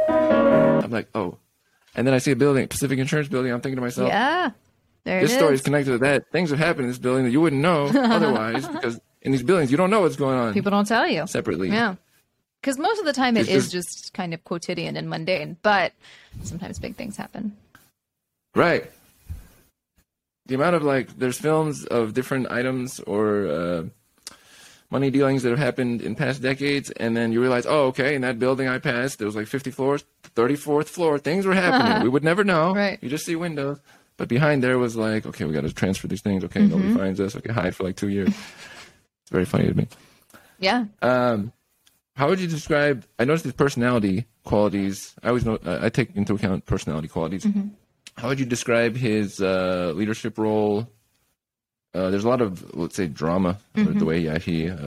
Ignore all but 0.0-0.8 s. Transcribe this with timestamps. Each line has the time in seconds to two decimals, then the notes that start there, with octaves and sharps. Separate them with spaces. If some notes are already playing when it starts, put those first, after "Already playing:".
Already playing: D#5
0.08 B3 D#4
0.30 A#3 C#4
0.44 C#5
0.51 D#3 G3 D#5